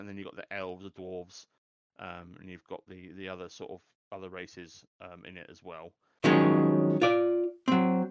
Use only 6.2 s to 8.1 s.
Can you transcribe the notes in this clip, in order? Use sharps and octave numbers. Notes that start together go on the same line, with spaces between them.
D#3 F3 F#3 G#3 C#4 D4
F4 D5
F#3 C4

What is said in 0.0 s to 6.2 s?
And then you've got the elves, the dwarves, um, and you've got the the other sort of other races um, in it as well,